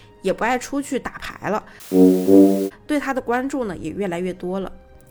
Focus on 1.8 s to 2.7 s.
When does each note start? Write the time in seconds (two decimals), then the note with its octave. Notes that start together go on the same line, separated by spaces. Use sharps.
1.92 F#2
2.27 G2